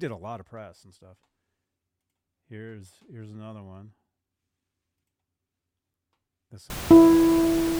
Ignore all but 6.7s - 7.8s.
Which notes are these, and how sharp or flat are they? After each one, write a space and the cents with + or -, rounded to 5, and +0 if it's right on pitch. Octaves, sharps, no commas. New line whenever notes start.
E4 +5